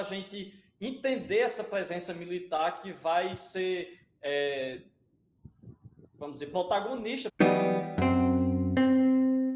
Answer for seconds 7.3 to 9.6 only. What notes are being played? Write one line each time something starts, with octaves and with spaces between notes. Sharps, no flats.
E3 F#3 G3 B3 D#4
F#2 C4
C4